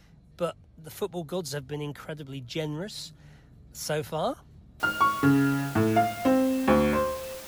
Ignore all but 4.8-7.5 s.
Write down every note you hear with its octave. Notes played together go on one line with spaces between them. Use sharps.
F6
C#6
C#3
A2
F5
C4
D2
C5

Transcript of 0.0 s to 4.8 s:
but the football gods have been incredibly generous so far,